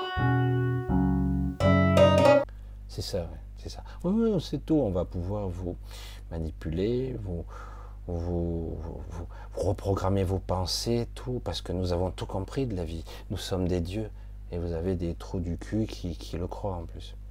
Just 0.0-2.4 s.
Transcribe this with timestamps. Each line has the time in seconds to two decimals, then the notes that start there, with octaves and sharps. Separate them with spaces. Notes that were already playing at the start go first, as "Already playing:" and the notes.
Already playing: F#4
0.17 E2 B2 A3 C#4
0.89 C#2 C#3 F#3 C#4
1.60 F#2 C#3 F#3 C#4 E4
1.97 D#4
2.18 D#4
2.25 C#4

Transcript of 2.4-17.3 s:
C'est ça, c'est ça. Oui, oui, on sait tout. On va pouvoir vous manipuler, vous, vous, reprogrammer vos pensées, tout, parce que nous avons tout compris de la vie. Nous sommes des dieux, et vous avez des trous du cul qui, le croient en plus.